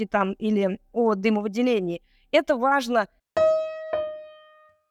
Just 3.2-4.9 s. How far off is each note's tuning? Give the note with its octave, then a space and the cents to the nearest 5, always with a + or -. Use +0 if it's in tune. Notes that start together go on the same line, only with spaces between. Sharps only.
D#5 +30
D#5 -20